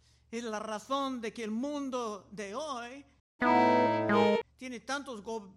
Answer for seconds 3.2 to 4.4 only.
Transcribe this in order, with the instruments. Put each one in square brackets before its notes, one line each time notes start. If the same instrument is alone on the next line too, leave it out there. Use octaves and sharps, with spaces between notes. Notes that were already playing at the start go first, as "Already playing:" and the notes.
[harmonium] A2 D#4 [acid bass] B3 [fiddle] E4
[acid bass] G#3 [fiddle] A4 A#4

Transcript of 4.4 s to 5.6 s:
tiene tantos